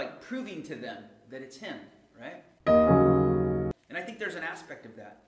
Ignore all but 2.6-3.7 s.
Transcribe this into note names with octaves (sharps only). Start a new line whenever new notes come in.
D#2 D#5
C#3 F#3 C#4